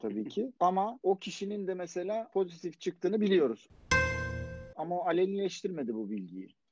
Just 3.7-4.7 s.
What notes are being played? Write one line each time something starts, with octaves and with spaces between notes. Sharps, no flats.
E2 A#2 C5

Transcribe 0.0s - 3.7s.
tabii ki, ama o kişinin de mesela pozitif çıktığını biliyoruz.